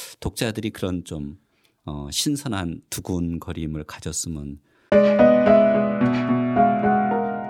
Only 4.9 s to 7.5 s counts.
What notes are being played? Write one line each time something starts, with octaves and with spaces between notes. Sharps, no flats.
G#3 D5
B3 D#5
G#3 E5
G#3
B2
B2
G#3 F5
G#3 F#5
A#4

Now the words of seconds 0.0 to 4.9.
독자들이 그런 좀 어, 신선한 두근거림을 가졌으면